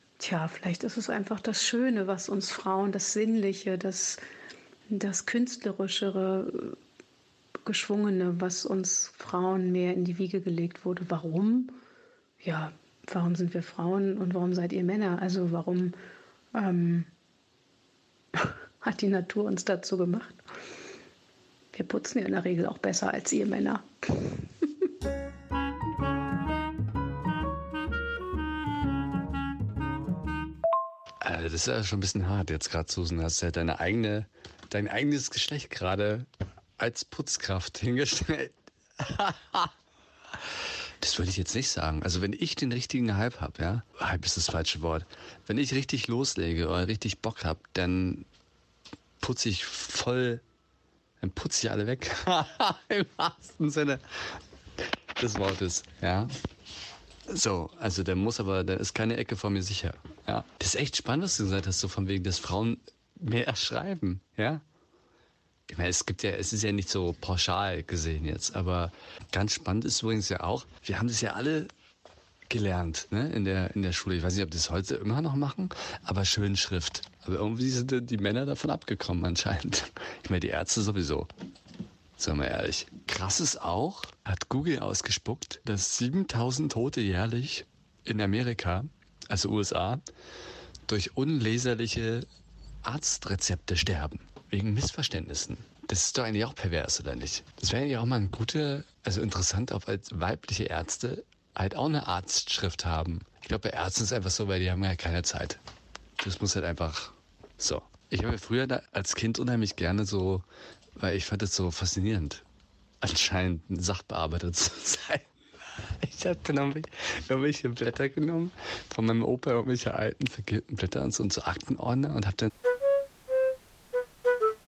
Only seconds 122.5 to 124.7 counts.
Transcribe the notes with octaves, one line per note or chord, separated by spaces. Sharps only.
B4
C#5
C5
B4
B4
A4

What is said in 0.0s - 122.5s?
tja, vielleicht ist es einfach das Schöne, was uns Frauen, das Sinnliche, das, das Künstlerischere, Geschwungene, was uns Frauen mehr in die Wiege gelegt wurde. Warum? Ja, warum sind wir Frauen und warum seid ihr Männer? Also warum ähm, hat die Natur uns dazu gemacht? Wir putzen ja in der Regel auch besser als ihr Männer. Das ist ja schon ein bisschen hart jetzt gerade, Susan. Du hast ja deine eigene, dein eigenes Geschlecht gerade als Putzkraft hingestellt. das würde ich jetzt nicht sagen. Also wenn ich den richtigen Hype habe, ja, Hype ist das falsche Wort. Wenn ich richtig loslege oder richtig Bock habe, dann putze ich voll, dann putze ich alle weg. Im wahrsten Sinne des Wortes, ja. So, also der muss aber, da ist keine Ecke vor mir sicher. Ja. Das ist echt spannend, was du gesagt hast, so von wegen, dass Frauen mehr schreiben, ja. Ich meine, es gibt ja, es ist ja nicht so pauschal gesehen jetzt, aber ganz spannend ist übrigens ja auch, wir haben das ja alle gelernt, ne, in der, in der Schule. Ich weiß nicht, ob die das heute immer noch machen, aber Schönschrift. Aber irgendwie sind die Männer davon abgekommen anscheinend. Ich meine, die Ärzte sowieso. Sagen wir ehrlich. Krass ist auch, hat Google ausgespuckt, dass 7000 Tote jährlich in Amerika, also USA, durch unleserliche Arztrezepte sterben. Wegen Missverständnissen. Das ist doch eigentlich auch pervers, oder nicht? Das wäre ja auch mal ein guter, also interessant, ob als weibliche Ärzte halt auch eine Arztschrift haben. Ich glaube, bei Ärzten ist es einfach so, weil die haben ja keine Zeit. Das muss halt einfach so. Ich habe früher als Kind unheimlich gerne so, weil ich fand das so faszinierend, anscheinend ein Sachbearbeiter zu sein. Ich habe dann irgendwelche Blätter genommen, von meinem Opa irgendwelche alten, vergilbten Blätter und so, und so Aktenordner und habe dann